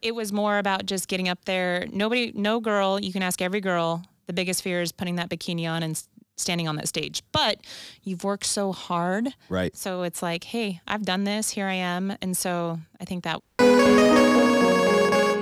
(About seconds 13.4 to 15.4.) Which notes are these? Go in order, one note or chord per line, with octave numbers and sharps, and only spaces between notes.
G#3 B3 B4
C#5
G#3 B3
D#5
B3 D#4
C#5
A#3 C#4
F#3 A#3
G#3
G#3 C#5